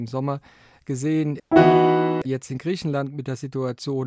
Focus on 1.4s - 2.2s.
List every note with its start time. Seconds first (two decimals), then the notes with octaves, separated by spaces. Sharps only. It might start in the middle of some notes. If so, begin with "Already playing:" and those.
1.51 E4
1.56 E3 B3 D#4 F#4